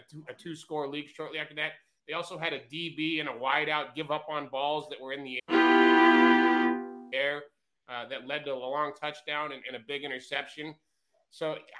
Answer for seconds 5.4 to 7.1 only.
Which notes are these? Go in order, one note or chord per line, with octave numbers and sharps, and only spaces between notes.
B3 E4 F4 G4